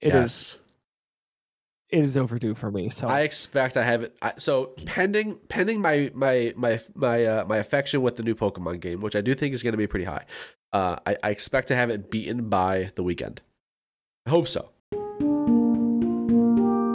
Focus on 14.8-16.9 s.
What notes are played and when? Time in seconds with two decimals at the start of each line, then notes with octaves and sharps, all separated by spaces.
14.92 G#4
15.20 D4
15.47 A#3
15.74 A#3
16.02 F4
16.29 A#3
16.57 G4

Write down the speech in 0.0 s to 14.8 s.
It is, yes. it is overdue for me. So I expect I have it. I, so pending pending my my my my uh, my affection with the new Pokemon game, which I do think is going to be pretty high. Uh, I, I expect to have it beaten by the weekend. I hope so.